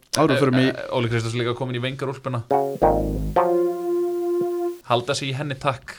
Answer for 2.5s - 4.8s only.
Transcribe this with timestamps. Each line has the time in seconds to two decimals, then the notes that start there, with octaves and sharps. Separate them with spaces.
2.51 C#3 F#4
2.82 G#1 F2 A#2 D#3
3.36 F3 F#3 F4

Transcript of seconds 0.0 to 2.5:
árum fyrir mig Eh, eh, Óli Kristjáns líka komin í vengarúlpuna.